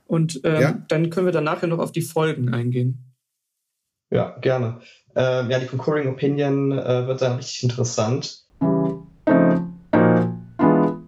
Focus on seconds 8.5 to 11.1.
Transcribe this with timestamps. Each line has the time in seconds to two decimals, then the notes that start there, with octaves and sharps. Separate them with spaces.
8.61 C#3 E3 G3
9.27 C#3 F3 A3 C4 D#4
9.93 A#2 F3 A#3 D#4 F#4
10.59 E3 G#3 B3 D4 F4